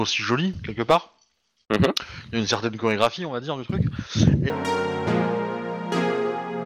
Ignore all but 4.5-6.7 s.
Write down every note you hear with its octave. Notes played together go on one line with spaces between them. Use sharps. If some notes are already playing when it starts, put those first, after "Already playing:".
Already playing: F#2 D3 F#3 A3 C4 A#4
A#4
A#2 F3 G#3
C3 F3 A#3 G#4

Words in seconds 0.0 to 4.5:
aussi joli quelque part. Mhm. Il y a une certaine chorégraphie, on va dire, du truc. Et,